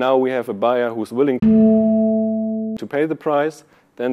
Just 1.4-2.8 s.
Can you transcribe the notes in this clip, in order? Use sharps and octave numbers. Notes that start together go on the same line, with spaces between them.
A3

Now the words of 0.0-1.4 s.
now we have a buyer who's willing